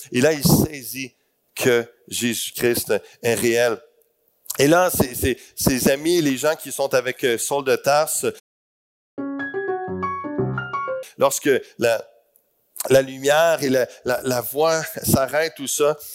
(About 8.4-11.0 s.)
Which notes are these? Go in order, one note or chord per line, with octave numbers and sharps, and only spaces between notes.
C#4
G#6
G4
F#4
F#2
C#6
D4
C2
F6
C#6
C5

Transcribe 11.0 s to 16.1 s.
lorsque la, lumière et la, voix s'arrêtent, tout ça,